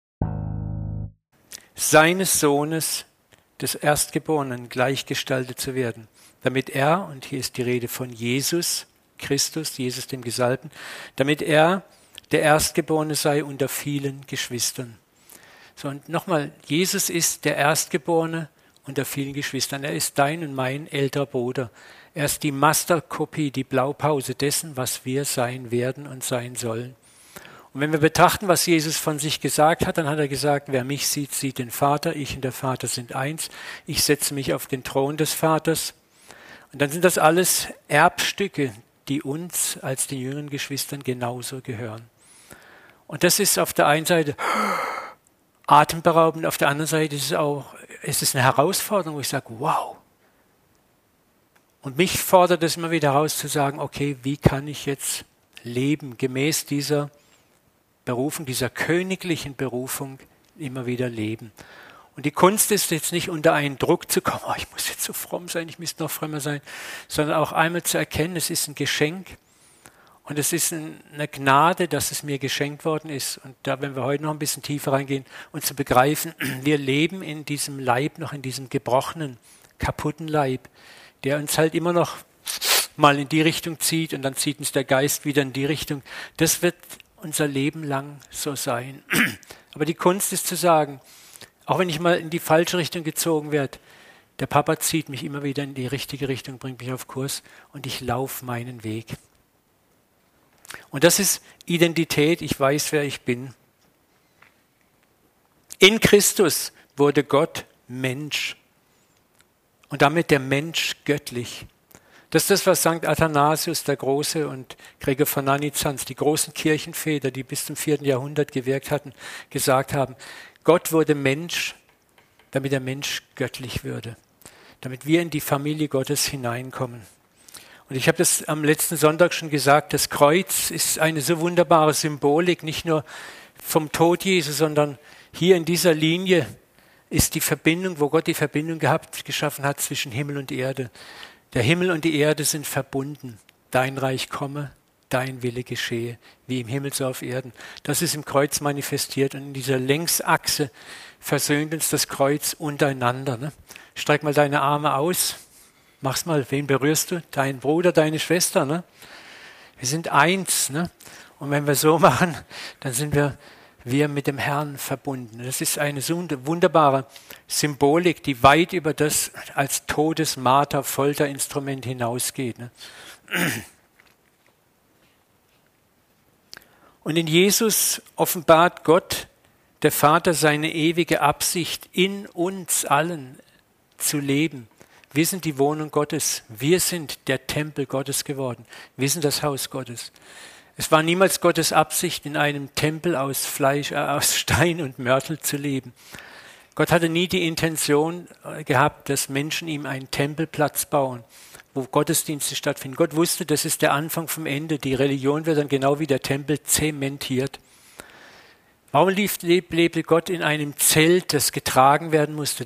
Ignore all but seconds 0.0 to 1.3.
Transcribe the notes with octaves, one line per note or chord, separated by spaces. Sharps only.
G#1 D#2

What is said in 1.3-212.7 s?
seines Sohnes, des Erstgeborenen, gleichgestaltet zu werden, damit er, und hier ist die Rede von Jesus, Christus, Jesus dem Gesalbten, damit er der Erstgeborene sei unter vielen Geschwistern. So, und nochmal, Jesus ist der Erstgeborene unter vielen Geschwistern. Er ist dein und mein älterer Bruder. Er ist die Masterkopie, die Blaupause dessen, was wir sein werden und sein sollen. Und wenn wir betrachten, was Jesus von sich gesagt hat, dann hat er gesagt, wer mich sieht, sieht den Vater, ich und der Vater sind eins, ich setze mich auf den Thron des Vaters. Und dann sind das alles Erbstücke, die uns als den jüngeren Geschwistern genauso gehören. Und das ist auf der einen Seite atemberaubend, auf der anderen Seite ist es auch, ist es eine Herausforderung, wo ich sage, wow. Und mich fordert es immer wieder heraus zu sagen, okay, wie kann ich jetzt leben gemäß dieser Berufung, dieser königlichen Berufung immer wieder leben. Und die Kunst ist jetzt nicht unter einen Druck zu kommen, oh, ich muss jetzt so fromm sein, ich müsste noch frömmer sein, sondern auch einmal zu erkennen, es ist ein Geschenk und es ist eine Gnade, dass es mir geschenkt worden ist. Und da, wenn wir heute noch ein bisschen tiefer reingehen und zu begreifen, wir leben in diesem Leib, noch in diesem gebrochenen, kaputten Leib, der uns halt immer noch mal in die Richtung zieht und dann zieht uns der Geist wieder in die Richtung. Das wird unser Leben lang so sein. Aber die Kunst ist zu sagen, auch wenn ich mal in die falsche Richtung gezogen werde, der Papa zieht mich immer wieder in die richtige Richtung, bringt mich auf Kurs und ich laufe meinen Weg. Und das ist Identität, ich weiß, wer ich bin. In Christus wurde Gott Mensch und damit der Mensch göttlich. Das ist das, was St. Athanasius der Große und Gregor von Nanizans, die großen Kirchenväter, die bis zum vierten Jahrhundert gewirkt hatten, gesagt haben. Gott wurde Mensch, damit der Mensch göttlich würde, damit wir in die Familie Gottes hineinkommen. Und ich habe das am letzten Sonntag schon gesagt, das Kreuz ist eine so wunderbare Symbolik, nicht nur vom Tod Jesu, sondern hier in dieser Linie ist die Verbindung, wo Gott die Verbindung gehabt, geschaffen hat zwischen Himmel und Erde. Der Himmel und die Erde sind verbunden. Dein Reich komme, dein Wille geschehe, wie im Himmel so auf Erden. Das ist im Kreuz manifestiert und in dieser Längsachse versöhnt uns das Kreuz untereinander. Ne? Streck mal deine Arme aus, mach's mal, wen berührst du? Dein Bruder, deine Schwester. Ne? Wir sind eins. Ne? Und wenn wir so machen, dann sind wir wir mit dem Herrn verbunden. Das ist eine wunderbare Symbolik, die weit über das als Todes-, Marter-, Folterinstrument hinausgeht. Ne? Und in Jesus offenbart Gott, der Vater, seine ewige Absicht, in uns allen zu leben. Wir sind die Wohnung Gottes. Wir sind der Tempel Gottes geworden. Wir sind das Haus Gottes. Es war niemals Gottes Absicht, in einem Tempel aus Fleisch, äh, aus Stein und Mörtel zu leben. Gott hatte nie die Intention äh, gehabt, dass Menschen ihm einen Tempelplatz bauen, wo Gottesdienste stattfinden. Gott wusste, das ist der Anfang vom Ende. Die Religion wird dann genau wie der Tempel zementiert. Warum lebte Gott in einem Zelt, das getragen werden musste?